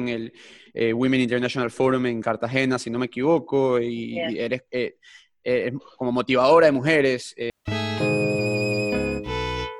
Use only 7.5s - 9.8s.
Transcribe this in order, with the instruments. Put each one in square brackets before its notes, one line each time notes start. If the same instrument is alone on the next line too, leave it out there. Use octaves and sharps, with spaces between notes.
[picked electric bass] G#2 A3 [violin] G#4 E5
[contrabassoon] G#2 [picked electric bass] B2 D3 D#3 [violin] D#7
[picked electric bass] A#2
C#2 G#3 B3
[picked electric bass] B1 [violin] A4 B4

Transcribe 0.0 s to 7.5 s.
en el eh, Women International Forum en Cartagena, si no me equivoco, y eres eh, eh, como motivadora de mujeres,